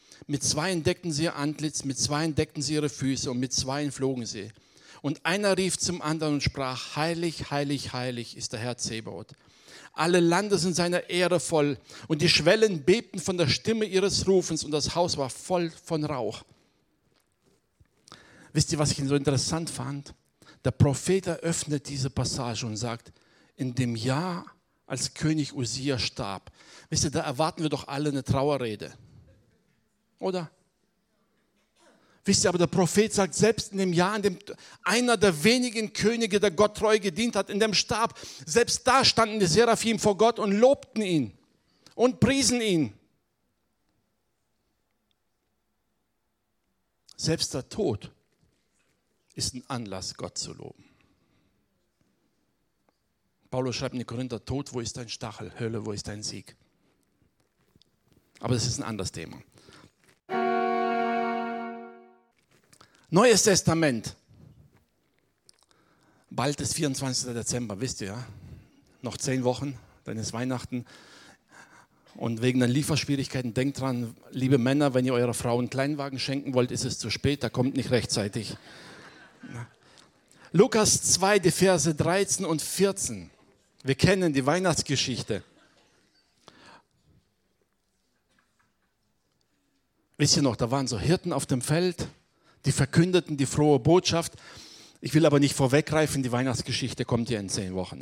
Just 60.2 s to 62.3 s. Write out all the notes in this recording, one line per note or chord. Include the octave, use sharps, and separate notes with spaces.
A#3 F#4